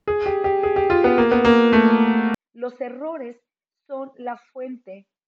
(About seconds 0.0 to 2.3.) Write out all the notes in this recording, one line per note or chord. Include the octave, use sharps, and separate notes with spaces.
G#4
G4
G4
G#4
G4
F4
B3
A#3
B3
A#3
A3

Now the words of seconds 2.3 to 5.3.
Los errores son la fuente